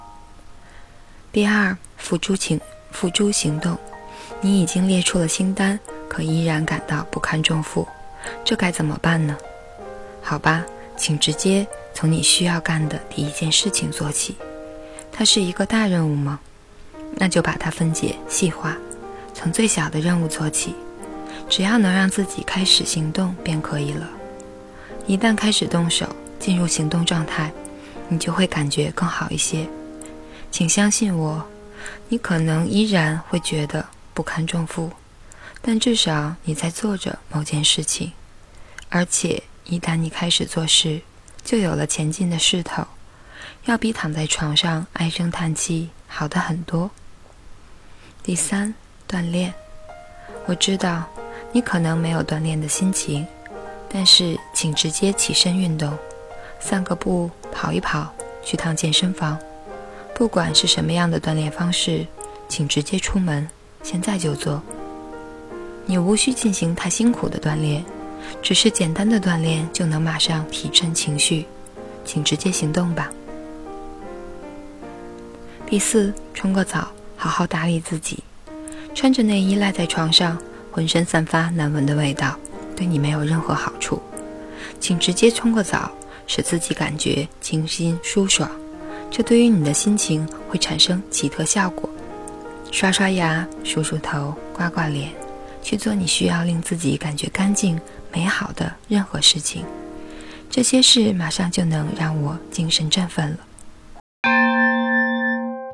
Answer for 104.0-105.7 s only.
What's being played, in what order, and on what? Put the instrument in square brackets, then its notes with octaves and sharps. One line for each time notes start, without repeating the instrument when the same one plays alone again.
[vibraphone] A#3 [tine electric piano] C5 G5 [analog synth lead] A6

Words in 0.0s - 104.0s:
第二，付诸行付诸行动。你已经列出了清单，可依然感到不堪重负，这该怎么办呢？好吧，请直接从你需要干的第一件事情做起。它是一个大任务吗？那就把它分解细化，从最小的任务做起。只要能让自己开始行动便可以了。一旦开始动手，进入行动状态，你就会感觉更好一些。请相信我，你可能依然会觉得不堪重负，但至少你在做着某件事情，而且一旦你开始做事，就有了前进的势头，要比躺在床上唉声叹气好的很多。第三，锻炼。我知道你可能没有锻炼的心情，但是请直接起身运动，散个步，跑一跑，去趟健身房。不管是什么样的锻炼方式，请直接出门，现在就做。你无需进行太辛苦的锻炼，只是简单的锻炼就能马上提振情绪，请直接行动吧。第四，冲个澡，好好打理自己。穿着内衣赖在床上，浑身散发难闻的味道，对你没有任何好处。请直接冲个澡，使自己感觉清新舒爽。这对于你的心情会产生奇特效果。刷刷牙、梳梳头、刮刮脸，去做你需要令自己感觉干净、美好的任何事情。这些事马上就能让我精神振奋了。